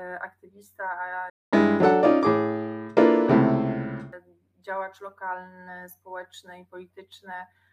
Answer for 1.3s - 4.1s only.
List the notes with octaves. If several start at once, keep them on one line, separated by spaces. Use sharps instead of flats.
G2 G#3 E4
F#3 D4 A4 F#5
C#4 D#4 F4 D5
A2 G#4 D6
A#3 D4 E4 F4 A4 B4
C#2 C3 A3 E4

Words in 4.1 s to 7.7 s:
działacz lokalny, społeczny i polityczny